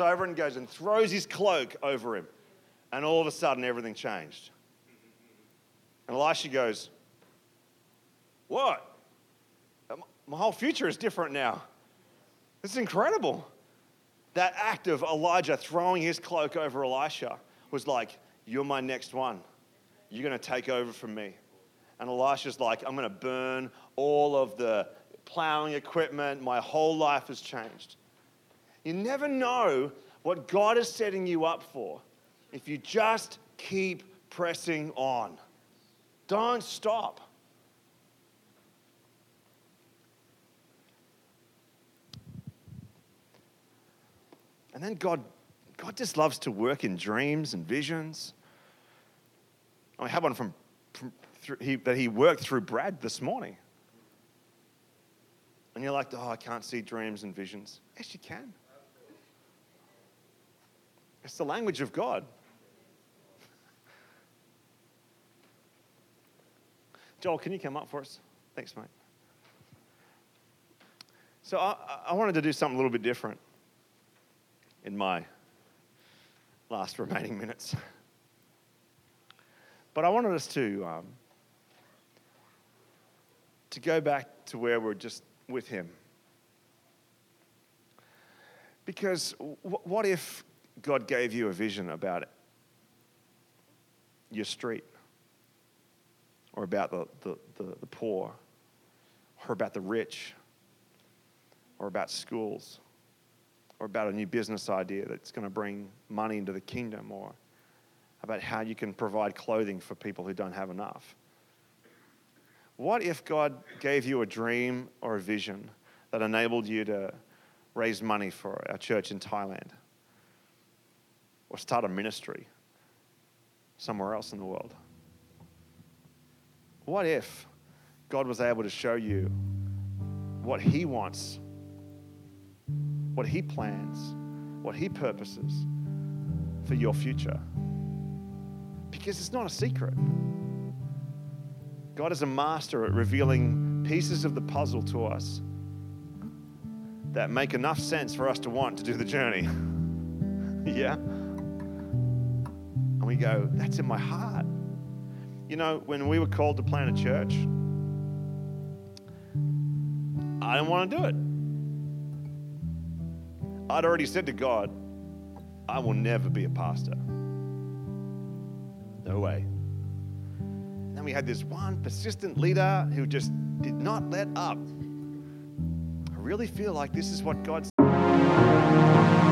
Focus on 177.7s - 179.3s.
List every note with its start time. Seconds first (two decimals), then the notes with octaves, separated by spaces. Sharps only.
177.78 F#2 C#3 F3 G#3 C#4
178.07 D#3
178.36 B1 A#2 F#3
178.65 F3
178.94 G#2 D#3 A#3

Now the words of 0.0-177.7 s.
over and goes and throws his cloak over him. And all of a sudden, everything changed. And Elisha goes, What? My whole future is different now. Is incredible. That act of Elijah throwing his cloak over Elisha was like, You're my next one. You're going to take over from me. And Elisha's like, I'm going to burn all of the plowing equipment. My whole life has changed. You never know what God is setting you up for if you just keep pressing on. Don't stop. And then God, God just loves to work in dreams and visions. Oh, I have one from, from he, that he worked through Brad this morning. And you're like, oh, I can't see dreams and visions. Yes, you can. It's the language of God. Joel, can you come up for us? Thanks, mate. So I, I wanted to do something a little bit different in my last remaining minutes. But I wanted us to, um, to go back to where we're just with Him. Because what if God gave you a vision about it? Your street, or about the, the, the, the poor, or about the rich, or about schools, or about a new business idea that's going to bring money into the kingdom, or about how you can provide clothing for people who don't have enough. What if God gave you a dream or a vision that enabled you to raise money for our church in Thailand? Or start a ministry somewhere else in the world? What if God was able to show you what He wants, what He plans, what He purposes for your future? Because it's not a secret. God is a master at revealing pieces of the puzzle to us that make enough sense for us to want to do the journey. yeah? And we go, that's in my heart. You know, when we were called to plant a church, I didn't want to do it. I'd already said to God, I will never be a pastor. No way we had this one persistent leader who just did not let up. I really feel like this is what God's